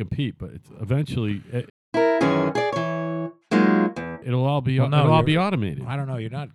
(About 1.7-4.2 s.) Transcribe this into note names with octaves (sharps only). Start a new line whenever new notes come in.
E4 A#4
F#2 D#3 E3 C#4 G#4
G#4 D5
E3 C#5
F#3 G#3 A#3 D#4 F4
E2